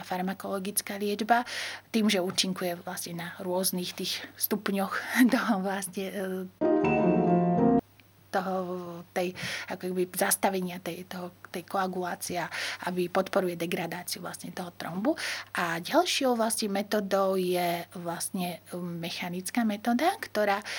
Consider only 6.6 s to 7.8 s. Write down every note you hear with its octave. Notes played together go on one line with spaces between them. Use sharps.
D#4 F4 G4 D#5
D#2 G#4 F#5 A#5 B5 E7
F3 F#3 A3 D#4
F3
D2 A#3 C4 A#5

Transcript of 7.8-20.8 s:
toho, tej, ako by zastavenia tej, toho, tej koagulácie, aby podporuje degradáciu vlastne toho trombu. A ďalšou vlastne metodou je vlastne um, mechanická metóda, ktorá